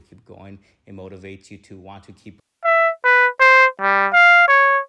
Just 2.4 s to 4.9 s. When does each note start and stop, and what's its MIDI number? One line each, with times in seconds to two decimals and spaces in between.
2.64 2.89 76
3.04 3.27 71
3.40 3.65 72
3.81 4.07 55
4.13 4.46 77
4.48 4.80 73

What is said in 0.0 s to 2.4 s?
keep going. It motivates you to want to keep